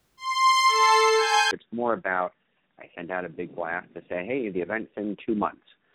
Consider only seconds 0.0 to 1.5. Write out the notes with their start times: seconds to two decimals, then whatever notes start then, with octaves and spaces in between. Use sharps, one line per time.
0.17 C6
0.66 A4 C7
1.14 G#5 G6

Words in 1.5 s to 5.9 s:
it's more about I send out a big blast to say, hey, the event's in two months,